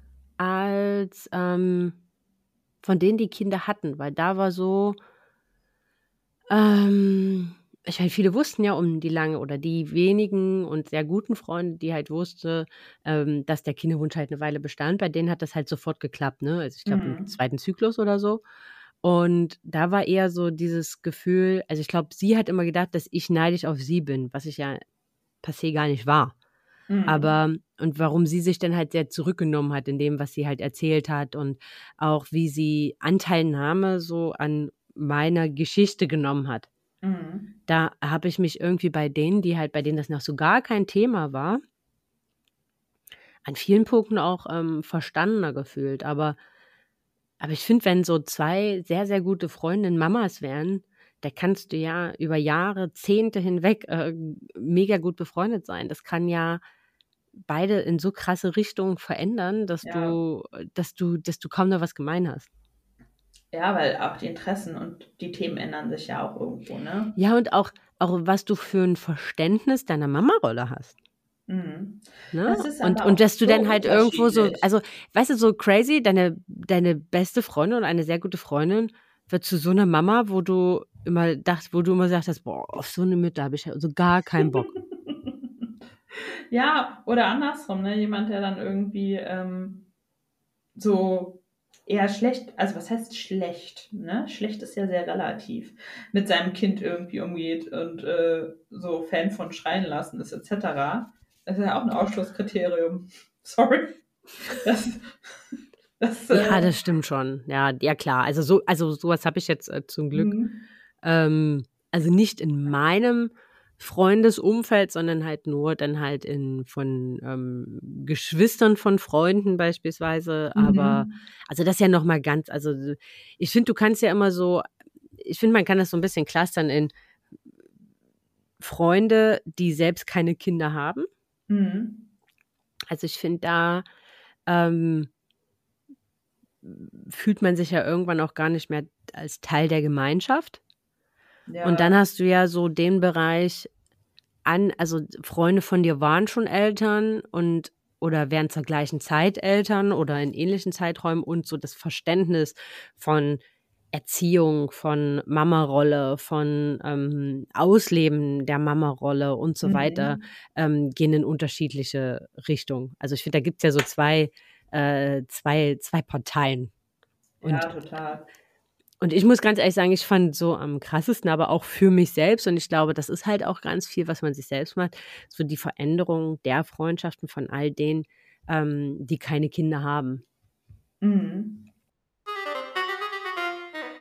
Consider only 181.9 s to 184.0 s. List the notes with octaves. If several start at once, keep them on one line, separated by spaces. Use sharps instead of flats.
G#4
G4
D4
C4
F#4
G4
G#4
G4
F#4
F4
D#4
B3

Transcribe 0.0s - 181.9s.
als ähm, von denen die Kinder hatten, weil da war so, ähm, ich meine, viele wussten ja um die lange oder die wenigen und sehr guten Freunde, die halt wusste, ähm, dass der Kinderwunsch halt eine Weile bestand. Bei denen hat das halt sofort geklappt, ne? Also ich glaube mhm. im zweiten Zyklus oder so. Und da war eher so dieses Gefühl, also ich glaube, sie hat immer gedacht, dass ich neidisch auf sie bin, was ich ja passé gar nicht war. Mhm. Aber, und warum sie sich dann halt sehr zurückgenommen hat in dem, was sie halt erzählt hat und auch wie sie Anteilnahme so an meiner Geschichte genommen hat. Mhm. Da habe ich mich irgendwie bei denen, die halt, bei denen das noch so gar kein Thema war, an vielen Punkten auch ähm, verstandener gefühlt. Aber, aber ich finde, wenn so zwei sehr, sehr gute Freundinnen Mamas wären, da kannst du ja über Jahre, Zehnte hinweg äh, mega gut befreundet sein. Das kann ja beide in so krasse Richtungen verändern, dass ja. du, dass du, dass du kaum noch was gemein hast. Ja, weil auch die Interessen und die Themen ändern sich ja auch irgendwo, ne? Ja, und auch, auch was du für ein Verständnis deiner Mama-Rolle hast. Mhm. Ne? und, und dass du so dann halt irgendwo so, also, weißt du, so crazy, deine, deine beste Freundin und eine sehr gute Freundin wird zu so einer Mama, wo du immer dachtest, wo du immer sagst, boah, auf so eine Mütter habe ich ja so gar keinen Bock. ja, oder andersrum, ne? Jemand, der dann irgendwie ähm, so eher schlecht, also was heißt schlecht, ne? Schlecht ist ja sehr relativ, mit seinem Kind irgendwie umgeht und äh, so Fan von schreien lassen ist, etc. Das ist ja auch ein Ausschlusskriterium. Sorry. Das, das, äh, ja, das stimmt schon. Ja, ja klar. Also so, also sowas habe ich jetzt äh, zum Glück. Mhm. Ähm, also nicht in meinem Freundesumfeld, sondern halt nur dann halt in von ähm, Geschwistern von Freunden beispielsweise. Mhm. Aber also das ja noch mal ganz. Also ich finde, du kannst ja immer so. Ich finde, man kann das so ein bisschen clustern in Freunde, die selbst keine Kinder haben. Mhm. Also ich finde, da ähm, fühlt man sich ja irgendwann auch gar nicht mehr als Teil der Gemeinschaft. Ja. Und dann hast du ja so den Bereich an, also Freunde von dir waren schon Eltern und oder wären zur gleichen Zeit Eltern oder in ähnlichen Zeiträumen und so das Verständnis von Erziehung, von Mama-Rolle, von ähm, Ausleben der Mama-Rolle und so mhm. weiter ähm, gehen in unterschiedliche Richtungen. Also ich finde, da gibt's ja so zwei, äh, zwei, zwei Parteien. Und ja, total. Und ich muss ganz ehrlich sagen, ich fand so am krassesten, aber auch für mich selbst. Und ich glaube, das ist halt auch ganz viel, was man sich selbst macht. So die Veränderung der Freundschaften von all denen, ähm, die keine Kinder haben. Mhm.